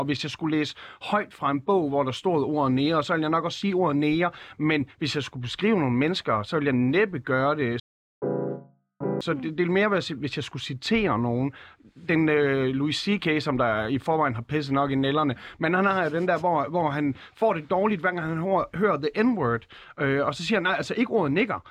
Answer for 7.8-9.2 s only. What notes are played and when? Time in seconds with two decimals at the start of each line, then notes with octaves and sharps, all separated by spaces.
8.22 C#3 E3 G3 B3
9.00 C#3 E3 G3 B3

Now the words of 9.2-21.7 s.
Så det, det er mere, hvis hvis jeg skulle citere nogen. Den øh, Louis C.K., som der i forvejen har pisset nok i nælderne. Men han har jo den der, hvor, hvor han får det dårligt, hver gang han hører, hører the N-word. Øh, og så siger han, nej, altså ikke ordet nigger.